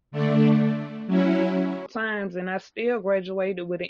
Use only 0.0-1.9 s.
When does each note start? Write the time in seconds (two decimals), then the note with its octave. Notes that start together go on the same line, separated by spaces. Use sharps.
0.11 D3 A3 D4
1.07 F#3 C#4 E4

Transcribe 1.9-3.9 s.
times, and I still graduated with an